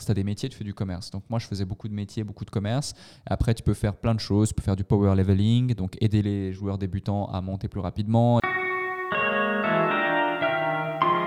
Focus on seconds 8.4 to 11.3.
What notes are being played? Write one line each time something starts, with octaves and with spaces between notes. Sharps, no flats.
F#4
G#3 A#3 C#5
E3 G#3 F#4 A4 E5
D4 F4 G5 A#5
D#3 E5 G5 F6
F3 G#3 F4 G5 C6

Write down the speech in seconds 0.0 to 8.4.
Tu as des métiers, tu fais du commerce. Donc moi, je faisais beaucoup de métiers, beaucoup de commerce. Après, tu peux faire plein de choses. Tu peux faire du power leveling, donc aider les joueurs débutants à monter plus rapidement,